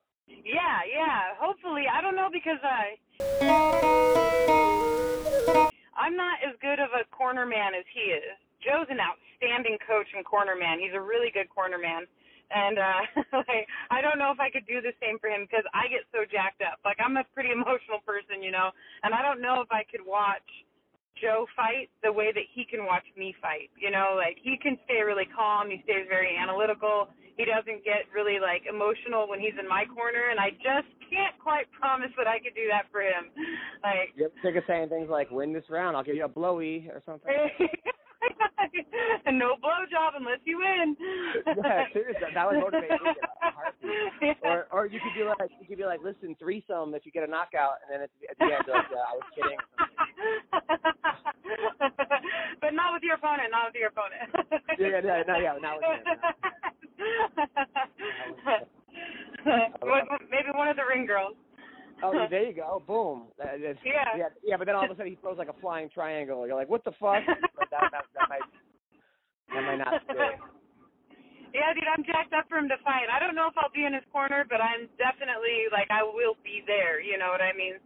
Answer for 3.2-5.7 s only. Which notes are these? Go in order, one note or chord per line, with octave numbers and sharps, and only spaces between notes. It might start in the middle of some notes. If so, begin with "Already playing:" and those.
Already playing: C#5
C#4
D#4 E5
D#5
E4 C#5
D#4 B4
E4 A#4
B4
D#4 A#4
G#4
A#4
B4
D#5
C#5
A#4
E4 B4
D#4